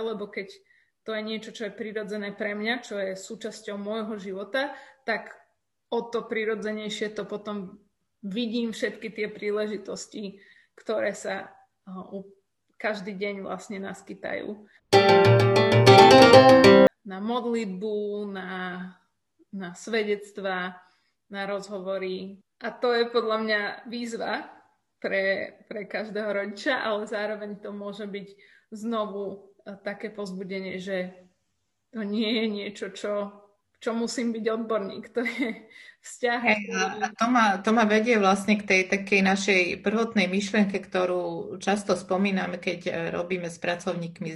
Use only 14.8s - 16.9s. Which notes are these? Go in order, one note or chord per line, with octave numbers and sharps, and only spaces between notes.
G3 A3 G4
F3
A#2
A#2
A3
A#2
C3 G3 G4
E2 A3 A4
C4 C5
E2 A#3 A#4
C3 C4 C5
E2
G3